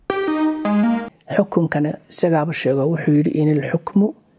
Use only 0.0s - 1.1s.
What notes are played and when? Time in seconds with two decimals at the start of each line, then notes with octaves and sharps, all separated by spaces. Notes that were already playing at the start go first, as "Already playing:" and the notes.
0.10 G4
0.28 D#4
0.65 G#3
0.83 A#3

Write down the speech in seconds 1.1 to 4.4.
xukumkana isagaaba sheego wuxuu yidhi in ilxukmu